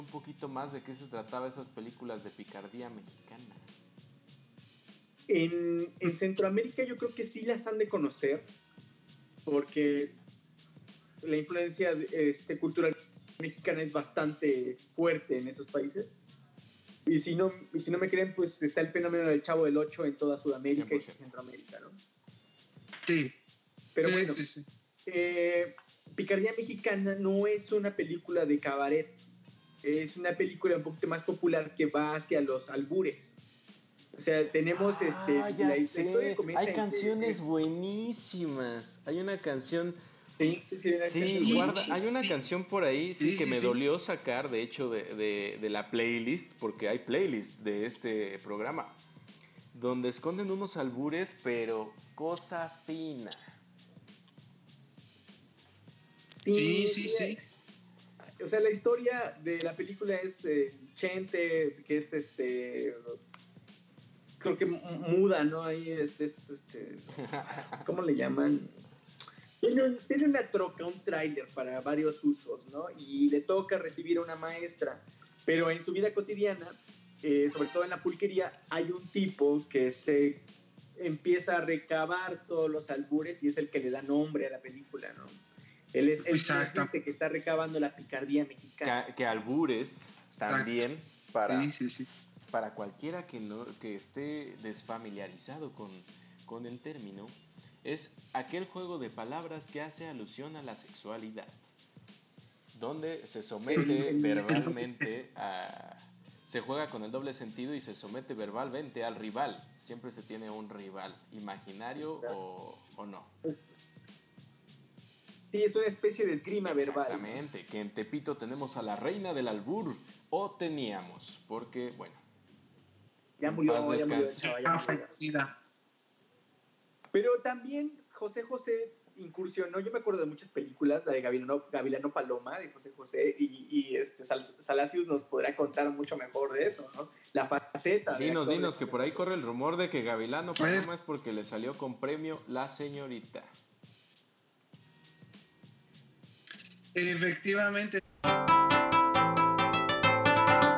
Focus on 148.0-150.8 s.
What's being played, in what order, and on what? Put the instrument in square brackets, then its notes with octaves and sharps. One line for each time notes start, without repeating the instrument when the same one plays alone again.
[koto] D3 G3 C4 G4
E4
D3 A3 C4 D4
E4
A2 E3 A3 C4 G4
E4
A2 A3 C4 G4
E5
D5
A2 A3 C4 C5
D4
E4
D3 G3 C4 D4
D4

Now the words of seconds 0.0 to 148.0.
un poquito más de qué se trataba esas películas de picardía mexicana. En, en Centroamérica yo creo que sí las han de conocer, porque la influencia este, cultural mexicana es bastante fuerte en esos países y si no, si no me creen, pues está el fenómeno del Chavo del 8 en toda Sudamérica y Centroamérica, ¿no? Sí. Pero bueno, eh, Picardía Mexicana no es una película de cabaret, es una película un poquito más popular que va hacia los albures. O sea, tenemos ah, este. Ya sé. Hay canciones buenísimas. Hay una canción Sí, sí, guarda, hay una canción por ahí sí, que me dolió sacar, de hecho, de, la playlist, porque hay playlist de este programa, donde esconden unos albures, pero cosa fina. Sí, sí, sí. O sea, la historia de la película es eh, Chente, que es este creo que muda, ¿no? Ahí este, este ¿cómo le llaman? Tiene, una troca, un tráiler para varios usos, ¿no? Y le toca recibir a una maestra, pero en su vida cotidiana, eh, sobre todo en la pulquería, hay un tipo que se empieza a recabar todos los albures y es el que le da nombre a la película, ¿no? Él es el que está recabando la picardía mexicana. Que, albures también para, para cualquiera que, no, que esté desfamiliarizado con, con el término, es aquel juego de palabras que hace alusión a la sexualidad, donde se somete verbalmente a... Se juega con el doble sentido y se somete verbalmente al rival. Siempre se tiene un rival, imaginario o, no. Sí, es una especie de esgrima verbal. Exactamente, que en Tepito tenemos a la reina del albur, o teníamos, porque, bueno. Ya murió, ya murió, ya pero también José José incursionó, yo me acuerdo de muchas películas, la de Gavilano, Paloma de José José, y, este Salacius nos podrá contar mucho mejor de eso, ¿no? La faceta. Dinos, dinos, que por ahí corre el rumor de que Gavilano pues Paloma es porque le salió con premio La Señorita. Efectivamente,